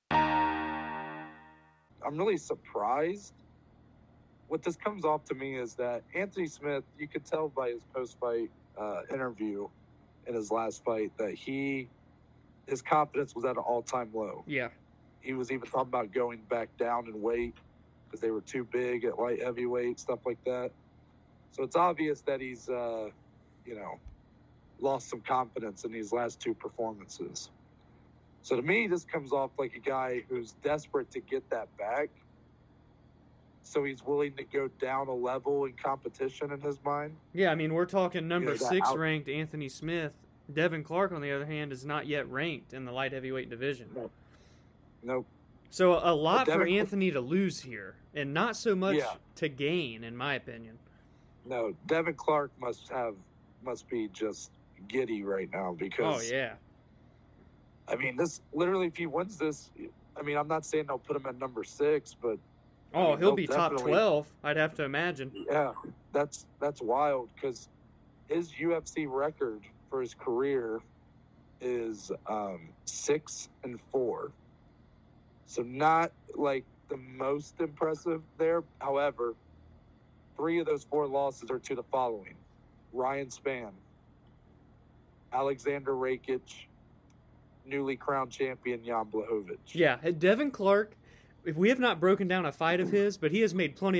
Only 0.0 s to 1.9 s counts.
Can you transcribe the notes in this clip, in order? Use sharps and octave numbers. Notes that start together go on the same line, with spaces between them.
D#2 D#4 A#5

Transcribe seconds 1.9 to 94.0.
I'm really surprised. What this comes off to me is that Anthony Smith, you could tell by his post-fight uh, interview in his last fight that he, his confidence was at an all-time low. yeah, He was even talking about going back down in weight because they were too big at light heavyweight, stuff like that. So it's obvious that he's, uh, you know, lost some confidence in these last two performances. So to me, this comes off like a guy who's desperate to get that back. So he's willing to go down a level in competition in his mind. yeah. I mean, we're talking number Yeah, that six out- ranked Anthony Smith. Devin Clark, on the other hand, is not yet ranked in the light heavyweight division. No. Nope. So a lot for Anthony to lose here, and not so much Yeah. to gain, in my opinion. No, Devin Clark must have must be just giddy right now because Oh yeah, I mean, this literally, if he wins this, I mean, I'm not saying they'll put him at number six, but oh mean, he'll be top twelve. I'd have to imagine. yeah, that's that's wild because his UFC record for his career is um, six and four, so not like the most impressive there. However, three of those four losses are to the following: Ryan Spann, Alexander Rakic, newly crowned champion Jan Blachowicz. Yeah, Devin Clark. If we have not broken down a fight of his, but he has made plenty